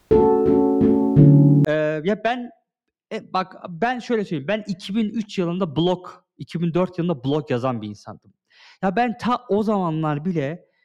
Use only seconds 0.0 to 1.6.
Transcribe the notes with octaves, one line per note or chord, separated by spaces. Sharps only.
A3 C#4 F#4 A4
A3 C#4 F#4 A4
A3 C#4 F#4 A4
D3 F#3 A3 C#4 E4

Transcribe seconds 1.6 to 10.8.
Ya ben e, bak ben şöyle söyleyeyim. Ben 2003 yılında blog, 2004 yılında blog yazan bir insandım. Ya ben ta o zamanlar bile